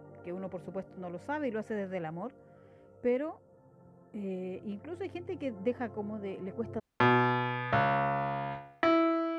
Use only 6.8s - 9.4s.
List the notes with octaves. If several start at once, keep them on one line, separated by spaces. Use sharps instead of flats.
B2
C#2
E4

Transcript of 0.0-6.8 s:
que uno por supuesto no lo sabe y lo hace desde el amor, pero eh, incluso hay gente que deja como de, le cuesta